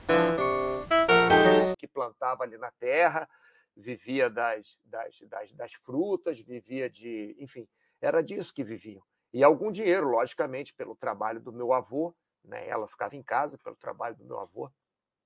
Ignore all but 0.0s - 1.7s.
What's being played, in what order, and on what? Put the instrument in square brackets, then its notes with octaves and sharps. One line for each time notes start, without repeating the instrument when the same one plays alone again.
[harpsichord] D3 F3 [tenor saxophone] E3
[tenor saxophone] C3 [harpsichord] D4 C#6
[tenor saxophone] E4
[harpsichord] A#1 A3 F#5 [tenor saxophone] A#4
[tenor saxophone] G#3 [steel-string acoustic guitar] D#4 G4 A4
[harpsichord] F#3 D#5 A5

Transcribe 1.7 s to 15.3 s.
que plantava ali na terra, vivia das, das, das, das frutas, vivia de. Enfim, era disso que viviam. E algum dinheiro, logicamente, pelo trabalho do meu avô, né? ela ficava em casa pelo trabalho do meu avô,